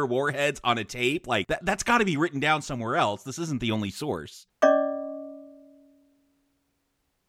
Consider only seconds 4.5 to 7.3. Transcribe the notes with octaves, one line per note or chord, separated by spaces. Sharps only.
C#4 D5 D#5 C#6 D6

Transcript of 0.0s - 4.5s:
warheads on a tape? Like, that, that's got to be written down somewhere else. This isn't the only source.